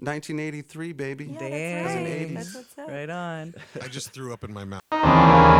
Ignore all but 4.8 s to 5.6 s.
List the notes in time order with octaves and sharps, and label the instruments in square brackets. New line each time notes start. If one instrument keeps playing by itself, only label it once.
[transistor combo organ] D#4
D#2 C#3 E3 C4 D4
A#3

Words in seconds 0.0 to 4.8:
1983, baby. Yeah, Damn. that's right. 80s. That's what's up. Right on. I just threw up in my mouth.